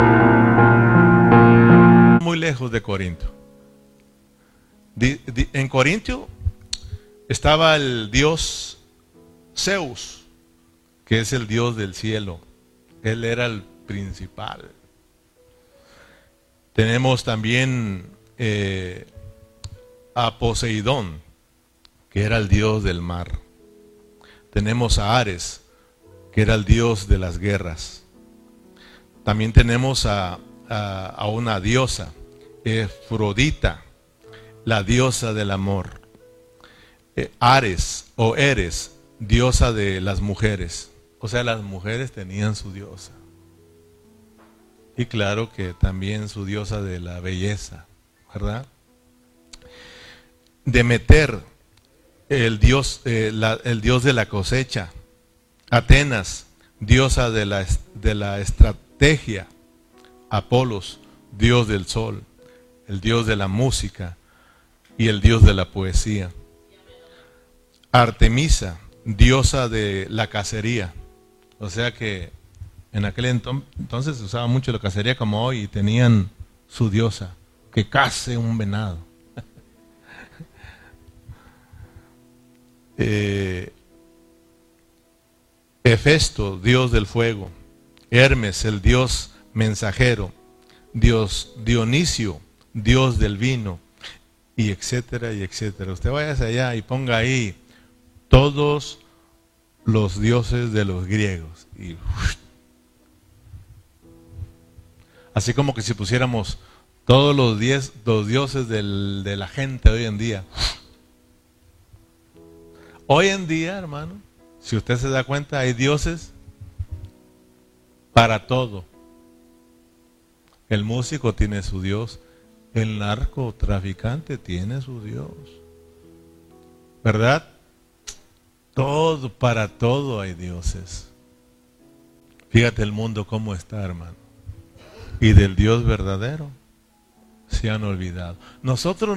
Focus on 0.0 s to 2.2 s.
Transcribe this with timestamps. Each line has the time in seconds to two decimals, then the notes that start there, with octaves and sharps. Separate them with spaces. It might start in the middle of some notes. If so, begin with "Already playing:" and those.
Already playing: C2 A#2
0.20 A#2
0.58 A#2
0.95 F3
1.32 A#2
1.70 F3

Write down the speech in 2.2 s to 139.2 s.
muy lejos de Corinto. En Corintio estaba el dios Zeus, que es el dios del cielo. Él era el principal. Tenemos también eh, a Poseidón, que era el dios del mar. Tenemos a Ares, que era el dios de las guerras. También tenemos a, una diosa, Efrodita, la diosa del amor. Eh, Ares o Eres, diosa de las mujeres. O sea, las mujeres tenían su diosa. Y claro que también su diosa de la belleza, ¿verdad? Demeter, el dios, eh, el dios de la cosecha. Atenas, diosa de la, de la estrategia. Apolos, dios del sol, el dios de la música y el dios de la poesía. Artemisa, diosa de la cacería. O sea que en aquel entonces se usaba mucho la cacería como hoy y tenían su diosa, que case un venado. eh, Hefesto, dios del fuego. Hermes, el dios mensajero. Dios Dionisio, dios del vino. Y etcétera, y etcétera. Usted vaya allá y ponga ahí todos los dioses de los griegos. Y, así como que si pusiéramos todos los, diez, los dioses del, de la gente hoy en día. Hoy en día, hermano, si usted se da cuenta, hay dioses para todo. El músico tiene su Dios, el narcotraficante tiene su Dios. ¿Verdad? Todo, para todo hay dioses. Fíjate el mundo cómo está, hermano. Y del Dios verdadero se han olvidado. Nosotros